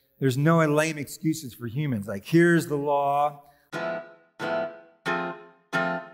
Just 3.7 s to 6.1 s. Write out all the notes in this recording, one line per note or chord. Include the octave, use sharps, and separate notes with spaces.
A2 F3 G#3 B3 E4
A2 F3 G#3 B3 E4
F3 A3 C4 F4 G#4
F3 A3 C4 F4 G#4